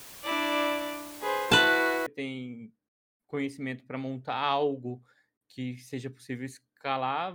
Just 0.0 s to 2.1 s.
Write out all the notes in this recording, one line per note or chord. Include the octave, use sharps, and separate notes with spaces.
D4 E4 D5
G#4 B4 C5
E4 F#4 B4 A5